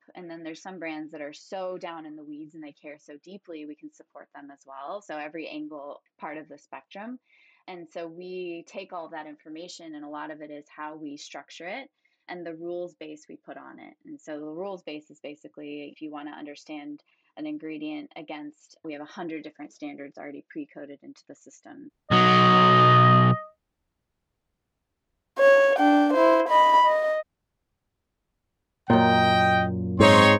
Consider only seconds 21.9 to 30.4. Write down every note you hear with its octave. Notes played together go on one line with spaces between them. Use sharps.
B1 F#3 D#5
C#5
D4 G5
E4 C5
D#5 B5
D#5
F#2 A#2 D#5 G5
G#2 C4 D#4 C#5 C6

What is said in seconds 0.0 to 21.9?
And then there's some brands that are so down in the weeds and they care so deeply, we can support them as well. So every angle part of the spectrum. And so we take all that information, and a lot of it is how we structure it and the rules base we put on it. And so the rules base is basically if you want to understand an ingredient against, we have 100 different standards already pre coded into the system.